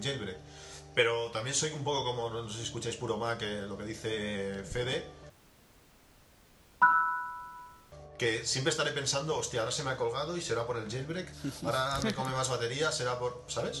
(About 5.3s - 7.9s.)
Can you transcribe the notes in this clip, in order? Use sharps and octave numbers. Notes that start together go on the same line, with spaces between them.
B5 E6 F#6